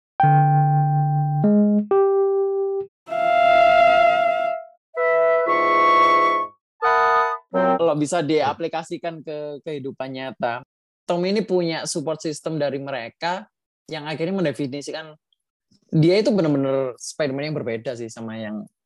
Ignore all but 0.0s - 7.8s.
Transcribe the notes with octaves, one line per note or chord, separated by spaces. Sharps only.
D3 G5
G#3
G4
E5 F5
B4 E5
E2 G#2 F4 E5 C#6
A#4 E5 F#5 A5 B5 D#6
F#2 A#2 F#3 C4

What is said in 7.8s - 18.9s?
kalau bisa diaplikasikan ke kehidupan nyata. Tom ini punya support system dari mereka yang akhirnya mendefinisikan dia itu benar-benar Spider-Man yang berbeda sih sama yang